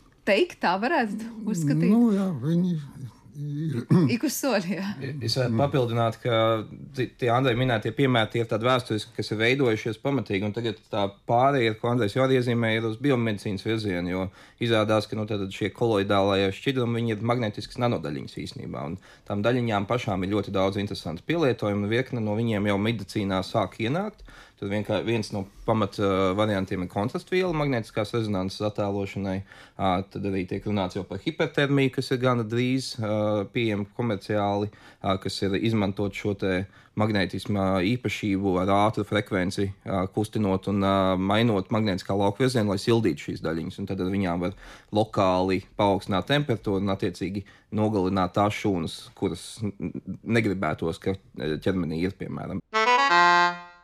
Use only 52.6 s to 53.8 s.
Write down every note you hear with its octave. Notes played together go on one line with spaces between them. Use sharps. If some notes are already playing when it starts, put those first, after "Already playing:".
A3
B3
C#4
F3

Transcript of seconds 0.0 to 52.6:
teikt, tā varētu uzskatīt. Nu, jā, viņi. Ik uz soļa. Es varu papildināt, ka tie Andrei minētie piemēri tie ir tādi vēsturiski, kas ir veidojušies pamatīgi, un tagad tā pārējie, ko Andrejs jau iezīmē, ir uz biomedicīnas virzienu, jo izrādās, ka nu, šie koloidālajie šķidrumi ir magnetiskas nanodaļiņas īstenībā, un tām daļiņām pašām ir ļoti daudz interesantu pielietojumu, un virkne no viņiem jau medicīnā sāk ienākt. Tad viens no pamata uh, variantiem ir kontrastviela magnētiskās rezonanses attēlošanai. Uh, tad arī tiek runāts par hipertermiju, kas ir gana drīz uh, pieejama komerciāli, kas ir izmantot šo magnētismu īpašību ar ātru frekvenci, kustinot un mainot magnētiskā lauka virzienu, lai sildītu šīs daļiņas. Tad ar viņām var lokāli paaugstināt temperatūru un attiecīgi nogalināt tās šūnas, kuras negribētos, ka ķermenī ir, piemēram.